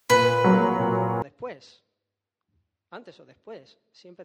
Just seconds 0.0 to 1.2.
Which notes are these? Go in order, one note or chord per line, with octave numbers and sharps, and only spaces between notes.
A#2 B4
F#3 A#3
A#2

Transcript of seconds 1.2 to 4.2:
después. Antes o después, siempre